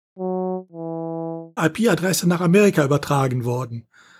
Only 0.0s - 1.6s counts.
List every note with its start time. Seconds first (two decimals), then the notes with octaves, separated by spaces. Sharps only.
0.19 F#3
0.72 E3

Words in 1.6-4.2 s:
IP-Adresse nach Amerika übertragen worden.